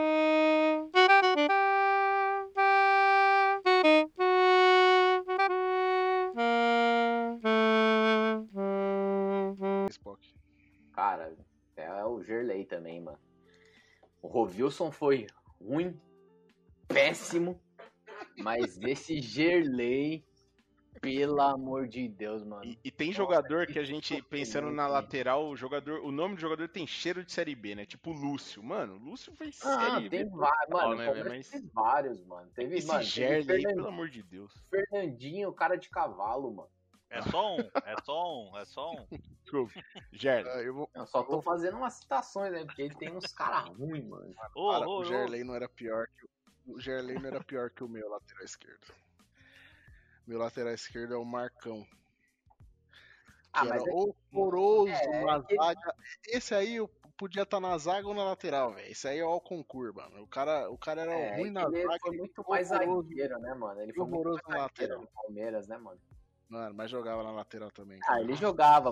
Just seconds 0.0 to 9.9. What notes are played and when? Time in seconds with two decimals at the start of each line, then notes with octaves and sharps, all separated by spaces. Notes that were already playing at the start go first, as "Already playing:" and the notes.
Already playing: D#4
0.95 F#4
1.08 G4
1.22 F#4
1.36 D4
1.49 G4
2.57 G4
3.65 F#4
3.84 D#4
4.20 F#4
5.28 F#4
5.38 G4
5.49 F#4
6.36 A#3
7.44 A3
8.52 G3
9.60 G3